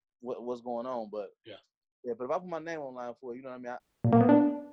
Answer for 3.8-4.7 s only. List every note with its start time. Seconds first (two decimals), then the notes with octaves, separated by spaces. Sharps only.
4.04 A#2
4.13 A#3
4.21 B3
4.29 D4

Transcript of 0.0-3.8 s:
what, what's going on. But Yeah. yeah. But if I put my name online for it, you know what I mean.